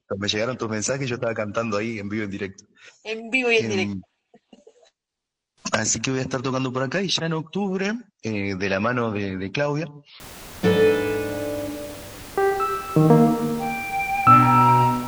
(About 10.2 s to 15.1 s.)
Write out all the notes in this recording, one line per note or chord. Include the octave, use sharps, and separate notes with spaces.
G#2 D4 A4 B4 D5 G#5
G4
E6
D#3
A#3
G5
B2 D4 E6
A#5